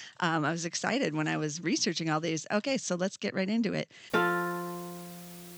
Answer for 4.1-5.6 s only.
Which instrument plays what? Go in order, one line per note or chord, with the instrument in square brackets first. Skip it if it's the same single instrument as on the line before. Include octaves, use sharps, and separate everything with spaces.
[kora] F3 F4 A4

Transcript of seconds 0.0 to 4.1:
Um, I was excited when I was researching all these. Okay, so let's get right into it.